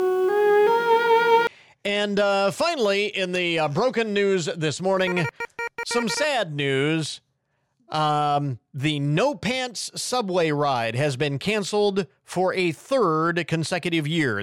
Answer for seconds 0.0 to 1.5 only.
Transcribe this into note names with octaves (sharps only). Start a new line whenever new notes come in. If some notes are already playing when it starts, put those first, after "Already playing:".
Already playing: F#4
G#4
A#4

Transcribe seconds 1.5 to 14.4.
And uh, finally, in the uh, broken news this morning, some sad news. Um, the No Pants subway ride has been canceled for a third consecutive year.